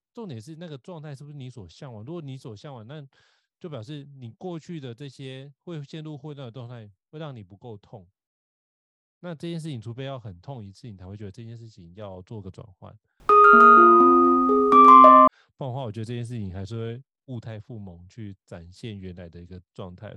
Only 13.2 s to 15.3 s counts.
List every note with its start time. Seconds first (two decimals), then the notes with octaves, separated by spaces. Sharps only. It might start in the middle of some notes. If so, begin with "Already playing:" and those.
13.29 G#4 D#6
13.44 F6
13.53 A#3
13.60 D#6
13.77 F4
14.00 C4
14.24 C4
14.49 G#4
14.72 C4 D6
14.85 D6
14.88 C6
14.96 C4
15.04 D#5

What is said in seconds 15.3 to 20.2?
不然的话，我觉得这件事情还是会物态复萌，去展现原来的一个状态。